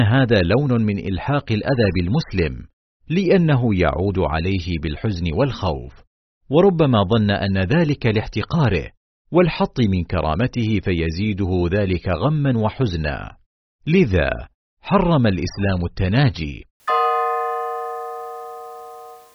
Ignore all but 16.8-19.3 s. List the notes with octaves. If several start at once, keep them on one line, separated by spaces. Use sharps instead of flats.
A#4 D#5 F#5 C6 D#6 A6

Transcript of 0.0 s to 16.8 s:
هذا لون من إلحاق الأذى بالمسلم لأنه يعود عليه بالحزن والخوف. وربما ظن أن ذلك لاحتقاره والحط من كرامته فيزيده ذلك غما وحزنا. لذا حرم الإسلام التناجي